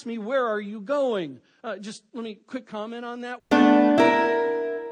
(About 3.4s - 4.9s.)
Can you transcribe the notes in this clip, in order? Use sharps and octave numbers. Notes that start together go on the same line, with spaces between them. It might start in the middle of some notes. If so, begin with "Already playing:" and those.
A3 B3 D4
E4 A#4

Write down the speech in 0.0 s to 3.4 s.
me, where are you going? Uh, just let me quick comment on that.